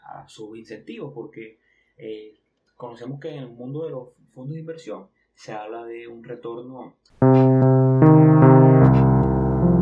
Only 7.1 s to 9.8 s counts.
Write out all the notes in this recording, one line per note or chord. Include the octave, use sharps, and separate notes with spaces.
C3
C3
D#3
C3
C2
C2
F3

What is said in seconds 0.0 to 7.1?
sus incentivos, porque eh, conocemos que en el mundo de los fondos de inversión se habla de un retorno